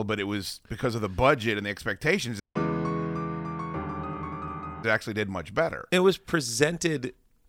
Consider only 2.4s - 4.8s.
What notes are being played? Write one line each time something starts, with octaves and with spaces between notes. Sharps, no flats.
E2 C#3 E3 G#3 B3 D6
C#6
D6
D6
C#6
E1 D#2 D3 G3 D6
D6
D#6
D6
C#6
D6
D#6
D6
D#6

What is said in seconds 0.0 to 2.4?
but it was because of the budget and the expectations.